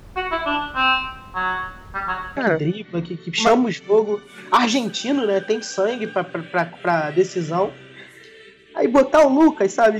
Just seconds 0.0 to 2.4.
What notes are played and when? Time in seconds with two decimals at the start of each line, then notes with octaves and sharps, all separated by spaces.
0.16 F#4
0.32 E4
0.46 D4
0.76 C4
1.35 F#3
1.94 G3
2.08 F#3